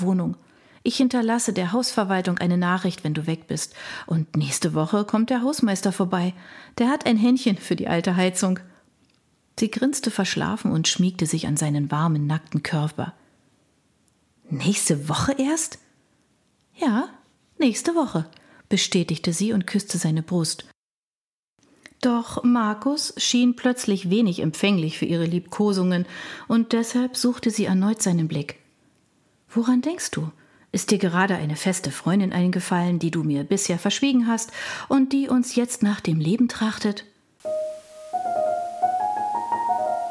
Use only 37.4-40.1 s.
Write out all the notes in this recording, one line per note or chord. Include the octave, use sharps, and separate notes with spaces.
D#5
F#5
F5
D#5
F5
F#5
G#5
G#5
A#5
A#5
F#5
D#5
F5